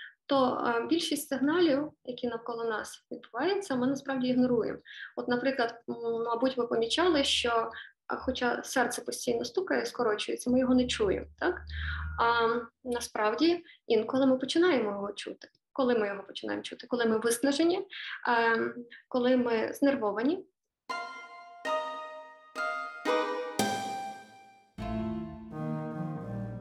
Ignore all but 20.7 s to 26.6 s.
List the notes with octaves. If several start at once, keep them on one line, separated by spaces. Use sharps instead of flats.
F5 C6
D#5 A#5 D#6
D#5 F5
D#4 G#4 B4 D6
G5
A1 A3 E4 F4
D#2
D#3 A#3
D#3 F3
A#1 G3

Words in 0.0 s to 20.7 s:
То більшість сигналів, які навколо нас відбуваються, ми насправді ігноруємо. От, наприклад, мабуть, ви помічали, що хоча серце постійно стукає, скорочується, ми його не чуємо. Так? А насправді інколи ми починаємо його чути. Коли ми його починаємо чути, коли ми виснажені, коли ми знервовані,